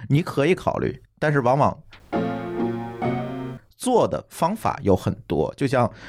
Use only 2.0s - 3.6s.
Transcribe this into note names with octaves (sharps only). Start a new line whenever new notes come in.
A#2 F3 A3 C4 C#5 F5
A#2 F#3 A#3
C3 F#3 A#3 D#5 F#5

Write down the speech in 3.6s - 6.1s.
做的方法有很多，就像